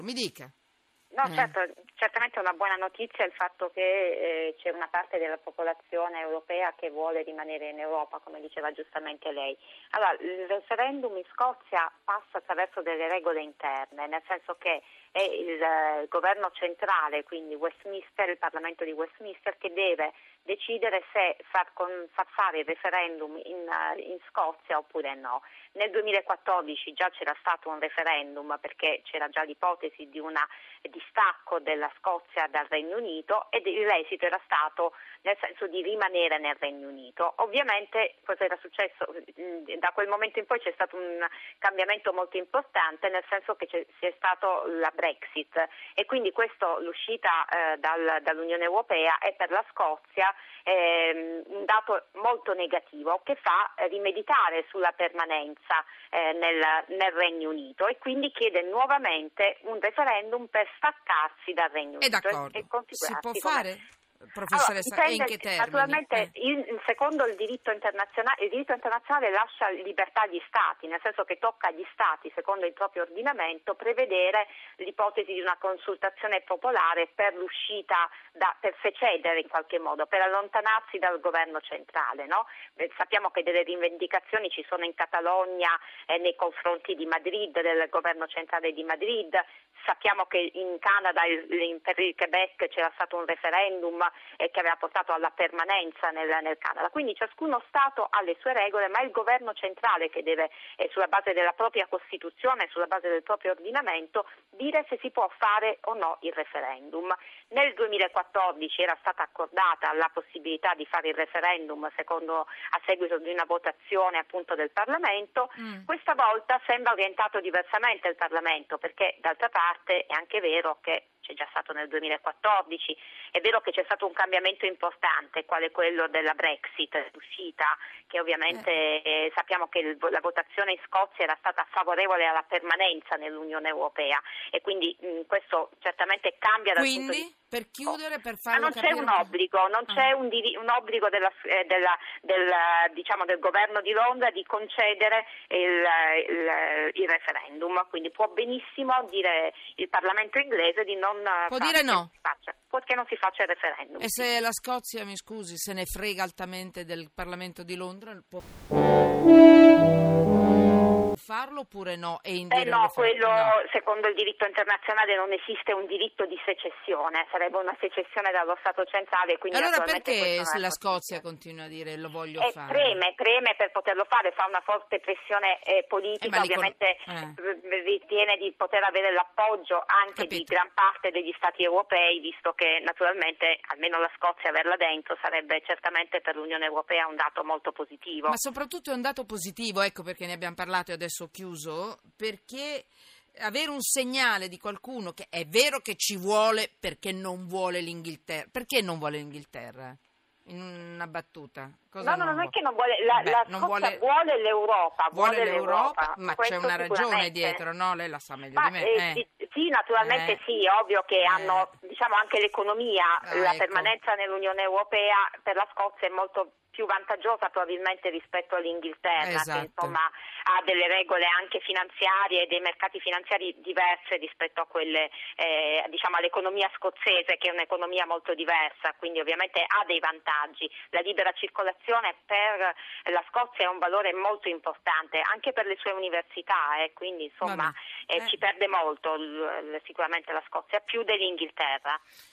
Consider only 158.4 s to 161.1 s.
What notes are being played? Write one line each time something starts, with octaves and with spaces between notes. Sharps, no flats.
D2 G2 D3
D4 E4
G2 E3
G2 G#3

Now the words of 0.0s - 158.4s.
Mi dica. No, Eh. certo, certamente è una buona notizia il fatto che eh, c'è una parte della popolazione europea che vuole rimanere in Europa, come diceva giustamente lei. Allora, il referendum in Scozia passa attraverso delle regole interne, nel senso che è il eh, governo centrale, quindi Westminster, il Parlamento di Westminster, che deve decidere se far, con- far fare il referendum in, eh, in Scozia oppure no. Nel 2014 già c'era stato un referendum perché c'era già l'ipotesi di un distacco della Scozia dal Regno Unito ed l'esito era stato nel senso di rimanere nel Regno Unito. Ovviamente cosa era successo? Mm, Da quel momento in poi c'è stato un cambiamento molto importante nel senso che c'è, c'è stato la Brexit e quindi questo, l'uscita eh, dal- dall'Unione Europea è per la Scozia ehm, un dato molto negativo che fa eh, rimeditare sulla permanenza eh, nel, nel Regno Unito e quindi chiede nuovamente un referendum per staccarsi dal Regno È Unito d'accordo. e, e Si può fare, professoressa? allora, e in dipende- che termini? Naturalmente, Eh. il- secondo il diritto internazionale, il diritto internazionale lascia libertà agli Stati, nel senso che tocca agli Stati, secondo il proprio ordinamento, prevedere l'ipotesi di una consultazione popolare per l'uscita, da, per secedere in qualche modo, per allontanarsi dal governo centrale. no? Sappiamo che delle rivendicazioni ci sono in Catalogna eh, nei confronti di Madrid, del governo centrale di Madrid, Sappiamo che in Canada il- per il Quebec c'era stato un referendum eh, che aveva portato alla permanenza nel, nel Canada. Quindi ciascuno Stato ha le sue regole, ma è il governo centrale che deve, eh, sulla base della propria Costituzione, sulla base del proprio ordinamento, dire se si può fare o no il referendum. Nel 2014 era stata accordata la possibilità di fare il referendum secondo, a seguito di una votazione appunto del Parlamento. Mm. Questa volta sembra orientato diversamente il Parlamento perché d'altra parte è anche vero che c'è già stato nel 2014, è vero che c'è stato un cambiamento importante, quale quello della Brexit, l'uscita, che ovviamente eh, sappiamo che il- la votazione in Scozia era stata favorevole alla permanenza nell'Unione Europea. E quindi mh, questo certamente cambia dal punto di Quindi, per chiudere, per ma farlo non c'è un obbligo, non Ah. c'è un, diri- un obbligo della- eh, della- del, eh, diciamo, del governo di Londra di concedere il, eh, il- il referendum, quindi può benissimo dire il Parlamento inglese di non eh, Può dire no. faccia- può che non si faccia il referendum. E se la Scozia, mi scusi, se ne frega altamente del Parlamento di Londra, può